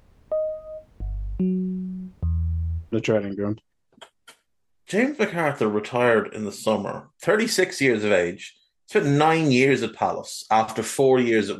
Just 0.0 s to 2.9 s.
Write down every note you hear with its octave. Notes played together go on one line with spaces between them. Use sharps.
D#5
G1
F#3
E2